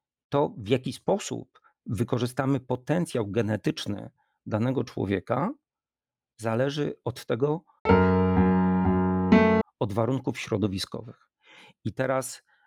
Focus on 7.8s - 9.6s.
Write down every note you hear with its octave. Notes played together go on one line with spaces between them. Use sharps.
A4
F#2 A#4
F#2
F#2
A3